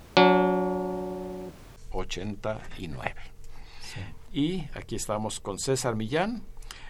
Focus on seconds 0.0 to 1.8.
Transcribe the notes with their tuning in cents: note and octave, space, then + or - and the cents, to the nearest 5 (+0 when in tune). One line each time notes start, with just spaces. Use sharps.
F#3 -15 D4 -45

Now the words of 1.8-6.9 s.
89. Y aquí estamos con César Millán